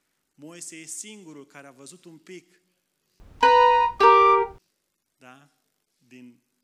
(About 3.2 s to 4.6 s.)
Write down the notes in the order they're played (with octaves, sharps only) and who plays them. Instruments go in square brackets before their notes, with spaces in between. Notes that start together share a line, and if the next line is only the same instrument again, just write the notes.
[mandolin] B4 [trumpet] A#5
[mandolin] G4 A#4 [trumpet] D6